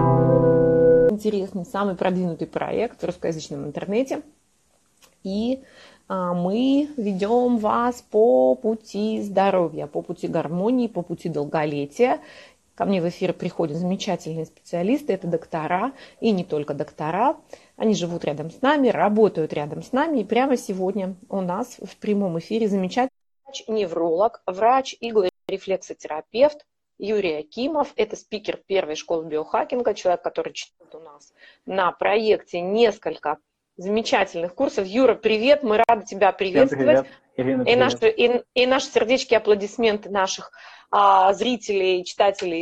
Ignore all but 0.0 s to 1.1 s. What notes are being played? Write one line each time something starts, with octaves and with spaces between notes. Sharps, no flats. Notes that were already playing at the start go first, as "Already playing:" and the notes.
Already playing: C3 E3 B3
B4
C5
B4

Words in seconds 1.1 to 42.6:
интересный, самый продвинутый проект в русскоязычном интернете. И а, мы ведем вас по пути здоровья, по пути гармонии, по пути долголетия. Ко мне в эфир приходят замечательные специалисты, это доктора, и не только доктора. Они живут рядом с нами, работают рядом с нами. И прямо сегодня у нас в прямом эфире замечательный врач-невролог, врач иглорефлексотерапевт Юрий Акимов. Это спикер первой школы биохакинга, человек, который читает у нас на проекте несколько замечательных курсов. Юра, привет, мы рады тебя приветствовать. Привет. Ирина, привет. И, наши, и, и наши сердечки, аплодисменты наших а, зрителей, читателей